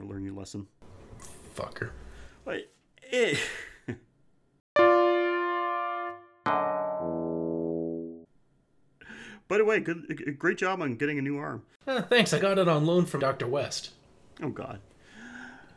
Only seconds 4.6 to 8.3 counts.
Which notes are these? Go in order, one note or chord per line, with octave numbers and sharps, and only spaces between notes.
F4 D5
F#2 D3 D#5
E2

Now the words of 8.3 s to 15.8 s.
By the way, good, great job on getting a new arm. Eh, thanks, I got it on loan from Dr. West. Oh God.